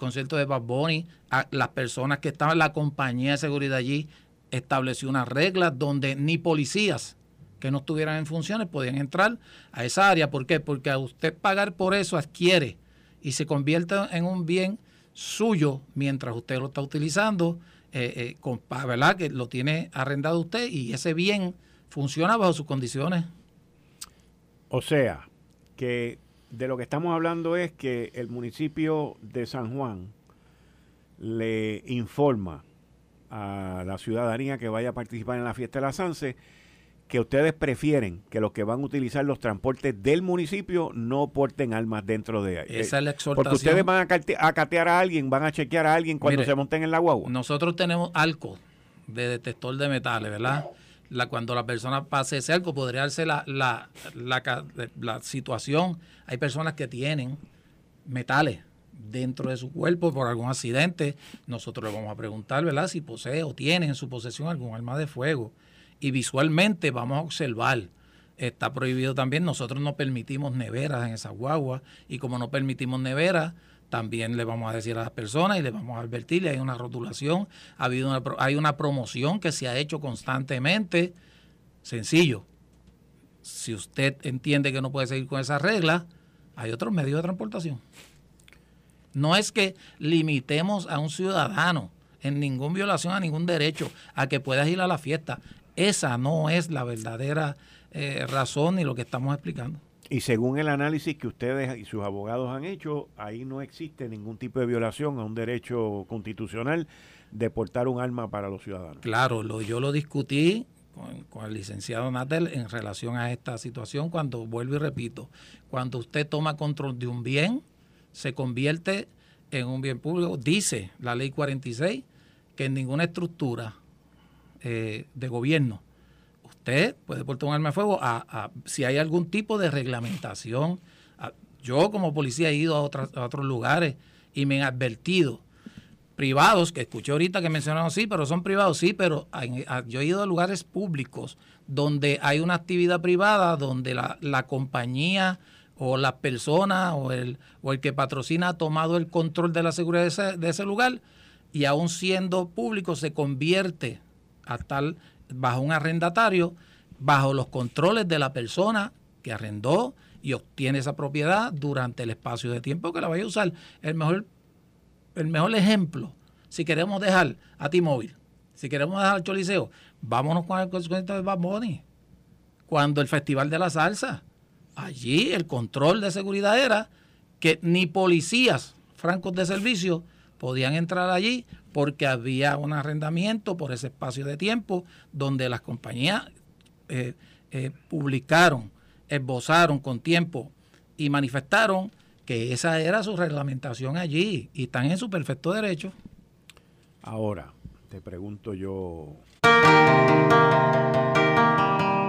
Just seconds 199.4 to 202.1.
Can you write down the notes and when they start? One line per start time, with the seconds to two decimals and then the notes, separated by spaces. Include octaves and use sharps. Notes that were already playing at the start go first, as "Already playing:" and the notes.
199.44 A#3 A#4
199.63 D#3 G4 A#4
199.87 C3
200.08 D#3
200.30 A#3
200.51 C3
200.73 C3
200.94 C3
201.15 D#3 G4 A#4
201.37 A#3
201.58 G3
201.79 G3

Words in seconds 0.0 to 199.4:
concierto de Bad Bunny, a las personas que estaban la compañía de seguridad allí estableció unas reglas donde ni policías que no estuvieran en funciones podían entrar a esa área. ¿Por qué? Porque a usted pagar por eso adquiere y se convierte en un bien suyo mientras usted lo está utilizando eh, eh ¿verdad? Que lo tiene arrendado usted y ese bien funciona bajo sus condiciones. O sea, que de lo que estamos hablando es que el municipio de San Juan le informa a la ciudadanía que vaya a participar en la fiesta de la Sanse que ustedes prefieren que los que van a utilizar los transportes del municipio no porten armas dentro de ahí. Esa es la exhortación. Porque ustedes van a, catear a alguien, van a chequear a alguien cuando se monten en la guagua. Nosotros tenemos arco de detector de metales, ¿verdad? La, cuando la persona pase ese arco podría darse la, la, la, la situación. Hay personas que tienen metales dentro de su cuerpo por algún accidente, nosotros le vamos a preguntar, ¿verdad? Si posee o tiene en su posesión algún arma de fuego. Y visualmente vamos a observar. Está prohibido también, nosotros no permitimos neveras en esa guagua y como no permitimos neveras, también le vamos a decir a las personas y le vamos a advertir, hay una rotulación, ha habido una, hay una promoción que se ha hecho constantemente. Sencillo. Si usted entiende que no puede seguir con esa regla, hay otros medios de transportación. No es que limitemos a un ciudadano en ninguna violación a ningún derecho a que puedas ir a la fiesta. Esa no es la verdadera eh, razón ni lo que estamos explicando. Y según el análisis que ustedes y sus abogados han hecho, ahí no existe ningún tipo de violación a un derecho constitucional de portar un arma para los ciudadanos. Claro, lo, yo lo discutí con, con, el licenciado Natel en relación a esta situación cuando, vuelvo y repito, cuando usted toma control de un bien, se convierte en un bien público. Dice la ley 46 que en ninguna estructura eh, de gobierno usted puede portar un arma de fuego a, si hay algún tipo de reglamentación. yo como policía he ido a, a otros lugares y me han advertido privados, que escuché ahorita que mencionaron sí, pero son privados, sí, pero yo he ido a lugares públicos donde hay una actividad privada, donde la, la compañía o la persona o el, o el que patrocina ha tomado el control de la seguridad de ese, de ese lugar y aún siendo público se convierte a tal bajo un arrendatario, bajo los controles de la persona que arrendó y obtiene esa propiedad durante el espacio de tiempo que la vaya a usar. El mejor, el mejor ejemplo, si queremos dejar a T-Mobile, si queremos dejar al Choliseo, vámonos con el de Bad Bunny. Cuando el Festival de la Salsa, allí el control de seguridad era que ni policías francos de servicio podían entrar allí porque había un arrendamiento por ese espacio de tiempo donde las compañías eh, eh, publicaron, esbozaron con tiempo y manifestaron que esa era su reglamentación allí y están en su perfecto derecho. Ahora, te pregunto yo